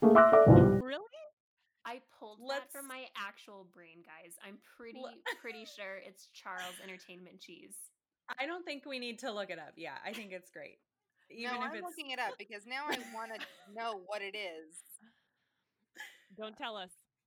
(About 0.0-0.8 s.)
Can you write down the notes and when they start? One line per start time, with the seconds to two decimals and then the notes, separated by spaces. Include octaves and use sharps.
0.02 A3 A#3 G#4
0.15 E5 C6 D6 E6 F#6 A#6
0.32 A4 D5 E5 D6
0.47 G1 C2 G#2 B2 F3
0.61 G3